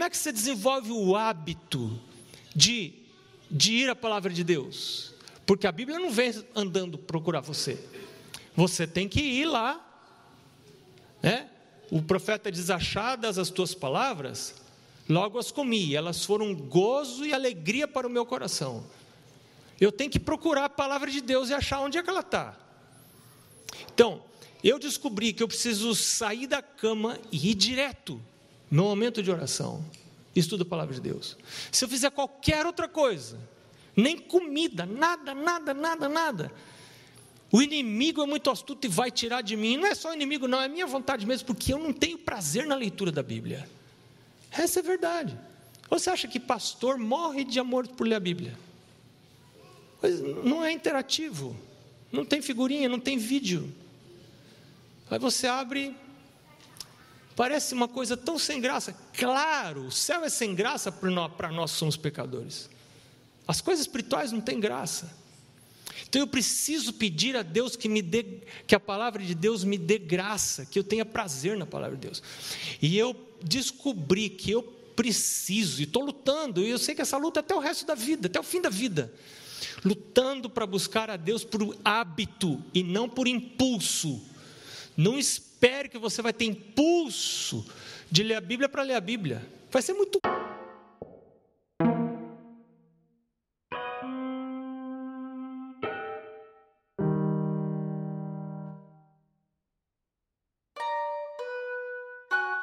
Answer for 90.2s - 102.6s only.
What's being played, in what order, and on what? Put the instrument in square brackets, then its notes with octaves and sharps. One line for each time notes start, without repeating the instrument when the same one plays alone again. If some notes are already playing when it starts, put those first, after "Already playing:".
[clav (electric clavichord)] G#3 A#3 C4 F4 F#4 A4
[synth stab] E3 A#3
[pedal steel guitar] B4 C#5 D#5 F#5
C4
A4 D#5 G5 F#6
[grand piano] D#3 G3
[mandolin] D5 A#5
B4
F#4 G#5 F#6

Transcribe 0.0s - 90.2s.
é que você desenvolve o hábito de, de ir à palavra de Deus? Porque a Bíblia não vem andando procurar você. Você tem que ir lá. Né? O profeta diz: Achadas as tuas palavras, logo as comi, elas foram gozo e alegria para o meu coração. Eu tenho que procurar a palavra de Deus e achar onde é que ela está. Então, eu descobri que eu preciso sair da cama e ir direto no momento de oração. Estudo a palavra de Deus. Se eu fizer qualquer outra coisa, nem comida, nada, nada, nada, nada. O inimigo é muito astuto e vai tirar de mim. Não é só inimigo, não, é minha vontade mesmo, porque eu não tenho prazer na leitura da Bíblia. Essa é verdade. Você acha que pastor morre de amor por ler a Bíblia? Pois não é interativo, não tem figurinha, não tem vídeo. Aí você abre, parece uma coisa tão sem graça. Claro, o céu é sem graça para nós, nós somos pecadores. As coisas espirituais não têm graça. Então eu preciso pedir a Deus que me dê, que a palavra de Deus me dê graça, que eu tenha prazer na palavra de Deus. E eu descobri que eu preciso, e estou lutando, e eu sei que essa luta é até o resto da vida, até o fim da vida. Lutando para buscar a Deus por hábito e não por impulso. Não espere que você vai ter impulso de ler a Bíblia para ler a Bíblia. Vai ser muito